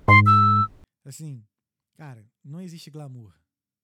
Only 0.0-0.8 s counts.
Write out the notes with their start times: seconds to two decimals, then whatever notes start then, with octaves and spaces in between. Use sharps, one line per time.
0.08 G#2 C6
0.26 E6